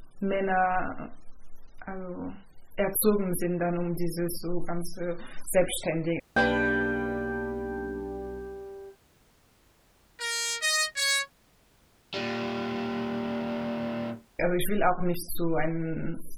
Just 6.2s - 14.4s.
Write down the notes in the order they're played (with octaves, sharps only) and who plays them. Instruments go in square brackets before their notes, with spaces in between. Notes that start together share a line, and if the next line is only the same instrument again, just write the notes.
[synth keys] B1 D4 [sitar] G3 B4 [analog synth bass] A#3 [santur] G5
[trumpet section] A#4
D#5
C#5
[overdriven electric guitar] A#2 G3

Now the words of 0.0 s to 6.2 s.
Männer also erzogen sind dann um dieses so ganze selbstständig.